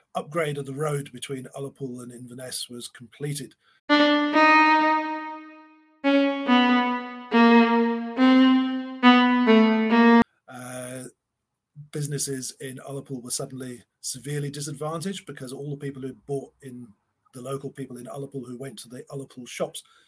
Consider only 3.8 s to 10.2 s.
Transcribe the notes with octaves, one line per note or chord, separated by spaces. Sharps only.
D4
D#4
C#4
B3
A#3
C4
B3
A3
A#3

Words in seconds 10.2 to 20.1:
uh, businesses in Ullapool were suddenly severely disadvantaged because all the people who bought in the local people in Ullapool who went to the Ullapool shops